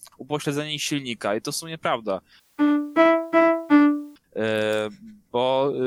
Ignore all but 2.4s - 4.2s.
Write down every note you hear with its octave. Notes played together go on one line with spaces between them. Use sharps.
D4
E4
E4
D4